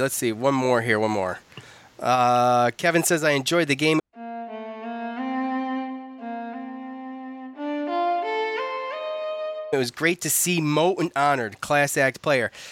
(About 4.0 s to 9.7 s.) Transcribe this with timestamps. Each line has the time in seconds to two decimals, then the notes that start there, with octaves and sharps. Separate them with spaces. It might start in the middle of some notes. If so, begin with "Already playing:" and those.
4.15 A#3
4.50 A3
4.84 A#3
5.18 C4
6.20 A#3
6.54 C4
7.56 D4
7.90 F4
8.25 A4
8.58 C5
8.92 D#5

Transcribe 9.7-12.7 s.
It was great to see Moten honored, class act player.